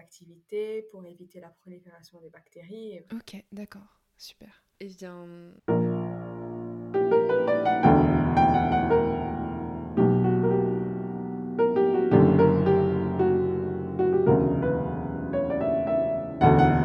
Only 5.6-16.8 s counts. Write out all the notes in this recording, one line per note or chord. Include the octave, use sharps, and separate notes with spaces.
A#1 A#2 A#4
G4
A#4
B4
D5
F#5
E1 D2 D3 G5
G5
F#5
F#5
A#4
B1 B2 G4
F#4
A#4
G4
A#4
G4
F#4
F#1 F#2 D3 G4
A#4
G4
F#4
F#4
G4
E1 D2 C#3 A#4
B4
C#5
D5
E5
E5
E1 D2 D3 F#5
F#5